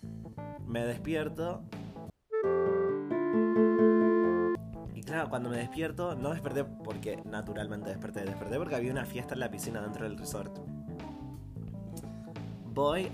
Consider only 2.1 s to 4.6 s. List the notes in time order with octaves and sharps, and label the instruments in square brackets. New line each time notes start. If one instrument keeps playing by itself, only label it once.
[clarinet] A4
[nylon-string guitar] F2 [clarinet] G4
[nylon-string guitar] G3
D3
[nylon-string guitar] E4 [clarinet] F4
[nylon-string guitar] A3
A3
A3
E4
F2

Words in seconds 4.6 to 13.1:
claro, cuando me despierto, no desperté porque naturalmente desperté, desperté porque había una fiesta en la piscina dentro del resort. Voy